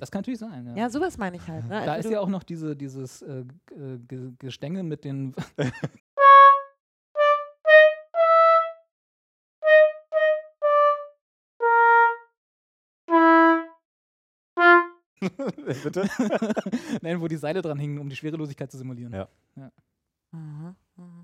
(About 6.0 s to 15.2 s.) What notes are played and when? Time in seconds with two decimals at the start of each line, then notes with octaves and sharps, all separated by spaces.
6.19 C#5
7.18 D5
7.67 D#5
8.16 E5
9.65 D#5
10.14 D#5
10.63 D5
11.62 A#4
13.11 E4
14.58 F4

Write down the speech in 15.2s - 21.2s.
Bitte? nein, wo die Seile dran hingen, um die Schwerelosigkeit zu simulieren. Ja. Ja,